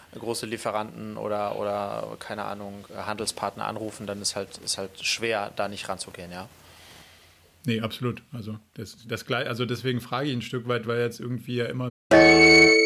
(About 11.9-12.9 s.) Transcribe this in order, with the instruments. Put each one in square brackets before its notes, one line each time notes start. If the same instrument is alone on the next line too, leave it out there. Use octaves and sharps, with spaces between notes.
[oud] E2 [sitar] A3 [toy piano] C#5 D#5 [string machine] C#7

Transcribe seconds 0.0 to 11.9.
große Lieferanten oder oder keine Ahnung Handelspartner anrufen, dann ist halt ist halt schwer, da nicht ranzugehen, ja. Nee, absolut. Also das, das also deswegen frage ich ein Stück weit, weil jetzt irgendwie ja immer